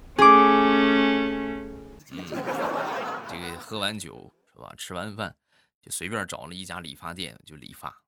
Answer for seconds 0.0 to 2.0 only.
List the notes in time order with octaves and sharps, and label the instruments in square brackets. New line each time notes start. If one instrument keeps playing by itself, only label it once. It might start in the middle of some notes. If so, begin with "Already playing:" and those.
[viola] A3 C#4 [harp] G#4 D6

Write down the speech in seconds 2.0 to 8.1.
嗯，这个喝完酒是吧？吃完饭就随便找了一家理发店就理发